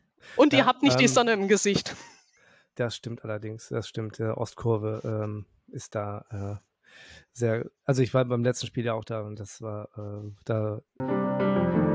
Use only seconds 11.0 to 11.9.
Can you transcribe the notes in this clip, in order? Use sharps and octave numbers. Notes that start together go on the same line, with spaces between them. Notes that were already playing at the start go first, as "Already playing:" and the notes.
Already playing: C3
G3 D4
C3
G3 D4
F2
D#3 A3 D4